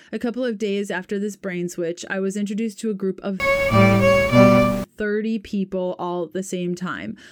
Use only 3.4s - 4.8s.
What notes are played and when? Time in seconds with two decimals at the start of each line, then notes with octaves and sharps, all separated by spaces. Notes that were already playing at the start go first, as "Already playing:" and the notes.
Already playing: C#5
3.70 A2 G3 D5
4.01 C#5
4.31 B2 G3 D5